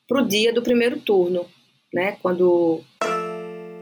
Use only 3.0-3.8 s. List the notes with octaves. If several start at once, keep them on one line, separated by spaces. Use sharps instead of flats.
F3 A3 D5 E5